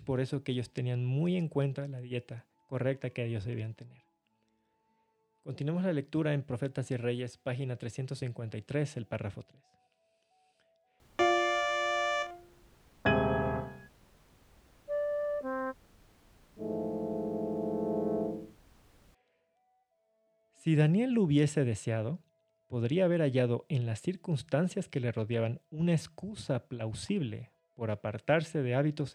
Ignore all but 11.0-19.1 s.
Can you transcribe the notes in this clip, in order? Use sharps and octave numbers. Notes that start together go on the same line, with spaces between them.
F4 D5
D#1 C3 G#3 G#6 D#7 F#7
D5
C4
G#2 E3 F3 G#3 A3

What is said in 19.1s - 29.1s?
Si Daniel lo hubiese deseado, podría haber hallado en las circunstancias que le rodeaban una excusa plausible por apartarse de hábitos